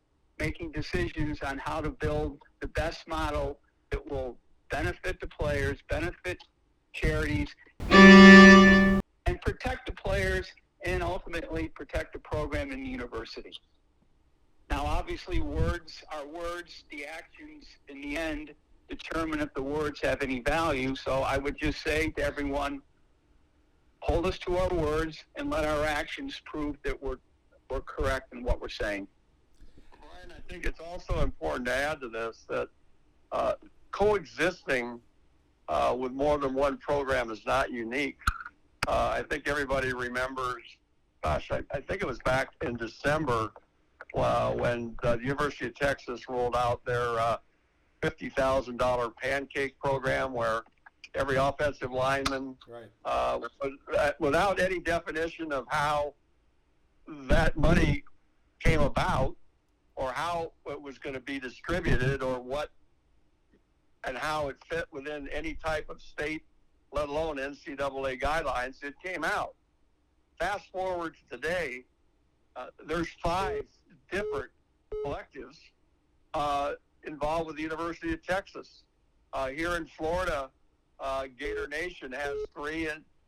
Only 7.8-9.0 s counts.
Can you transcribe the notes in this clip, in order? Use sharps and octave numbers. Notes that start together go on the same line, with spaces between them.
G3 F#4 D5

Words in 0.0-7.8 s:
making decisions on how to build the best model that will benefit the players, benefit charities,